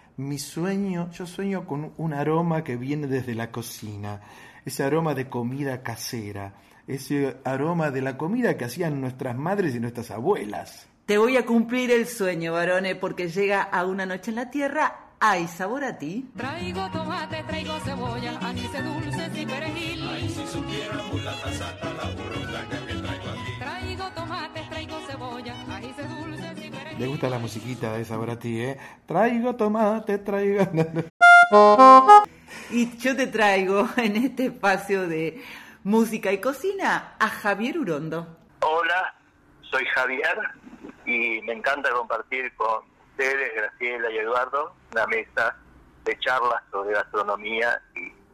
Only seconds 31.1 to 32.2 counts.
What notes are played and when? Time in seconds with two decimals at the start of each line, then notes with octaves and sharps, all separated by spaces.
31.21 F5
31.52 G#3
31.78 C4
32.08 G#4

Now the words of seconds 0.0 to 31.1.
Mi sueño, yo sueño con un aroma que viene desde la cocina, ese aroma de comida casera, ese aroma de la comida que hacían nuestras madres y nuestras abuelas. Te voy a cumplir el sueño, varone, porque llega a una noche en la tierra. ¿Hay sabor a ti? Traigo tomate, traigo cebolla, anís dulces y perejil. Ay, si supiera mulata santa la burrunga que traigo aquí. Traigo tomate, traigo cebolla, dulces perejil. Le gusta la musiquita de sabor a ti, ¿eh? Traigo tomate, traigo...